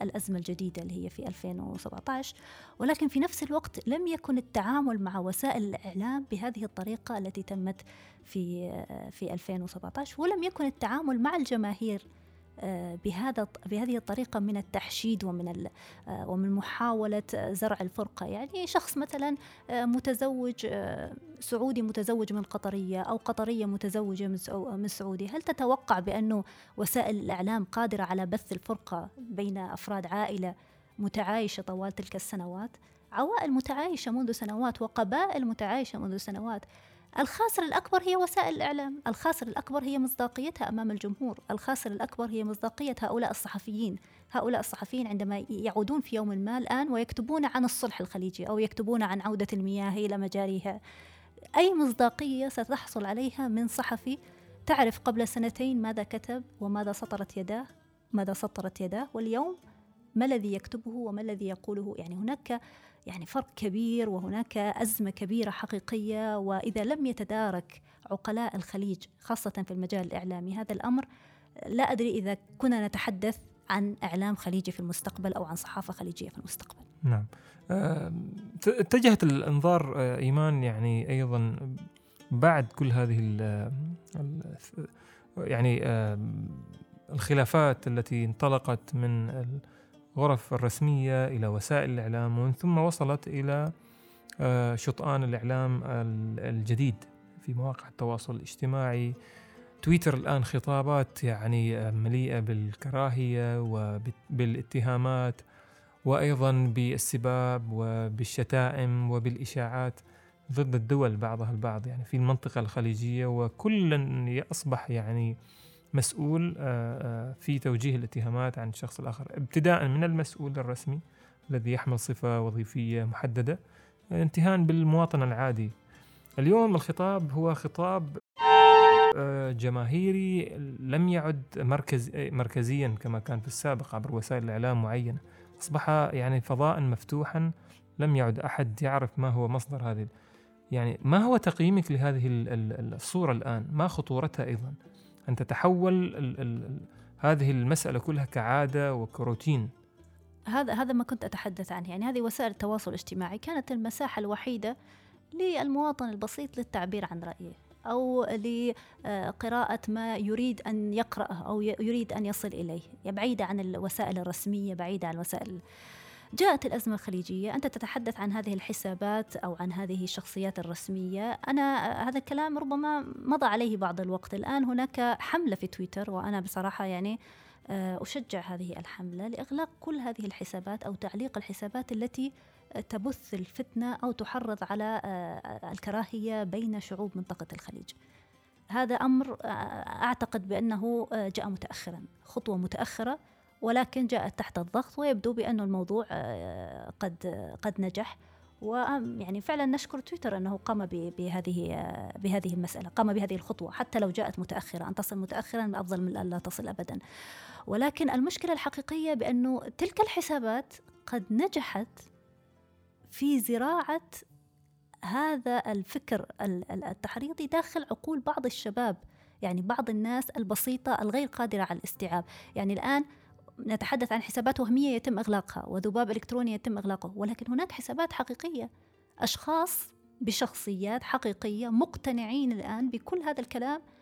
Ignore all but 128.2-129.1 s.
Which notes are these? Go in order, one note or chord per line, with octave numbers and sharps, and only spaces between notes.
A4 G5 A5 A#5 C6